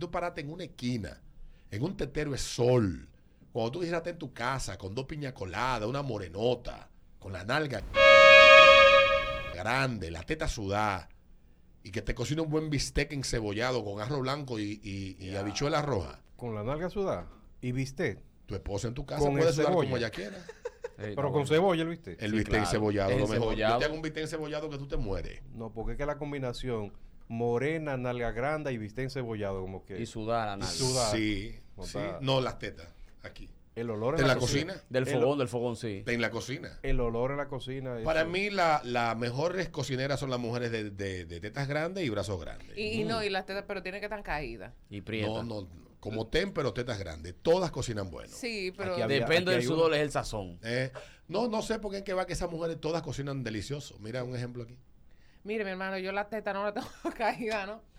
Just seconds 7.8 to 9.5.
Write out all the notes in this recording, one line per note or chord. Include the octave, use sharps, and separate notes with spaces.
C#5 D#5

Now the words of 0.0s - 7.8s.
Tú parate en una esquina, en un tetero de sol, cuando tú dijiste en tu casa, con dos piña coladas, una morenota, con la nalga